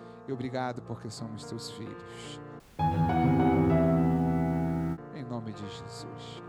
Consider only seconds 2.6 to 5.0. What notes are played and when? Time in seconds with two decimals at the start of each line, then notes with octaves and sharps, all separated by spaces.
2.79 E2 G#5
2.94 E2
3.09 E3 F#5
3.24 C3
3.39 E2 F#5
3.55 E2
3.70 E3 E5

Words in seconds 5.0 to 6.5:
Em nome de Jesus.